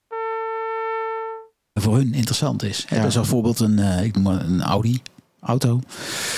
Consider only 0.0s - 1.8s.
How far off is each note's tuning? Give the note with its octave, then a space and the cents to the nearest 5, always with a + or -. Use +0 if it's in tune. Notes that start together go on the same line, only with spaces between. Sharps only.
A4 +30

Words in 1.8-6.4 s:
voor hun interessant is. Ja. Dus als bijvoorbeeld een, eh, ik noem maar een Audi auto.